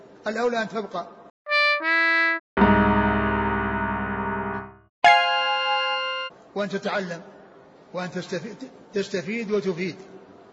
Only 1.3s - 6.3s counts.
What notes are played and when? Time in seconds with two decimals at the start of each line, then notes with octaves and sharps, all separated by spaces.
1.49 D5
1.82 E4
2.57 C2 G#2
5.04 C5 F5 G#5 F6 G#6 C7